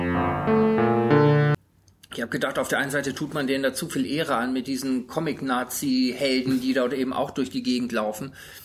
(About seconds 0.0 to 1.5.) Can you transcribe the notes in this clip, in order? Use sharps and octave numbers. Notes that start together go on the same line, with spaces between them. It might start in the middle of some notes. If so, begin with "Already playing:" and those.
Already playing: F2
G1
A3
A#2
D3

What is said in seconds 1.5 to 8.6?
Ich habe gedacht, auf der einen Seite tut man denen da zu viel Ehre an mit diesen Comic-Nazi-Helden, die dort eben auch durch die Gegend laufen.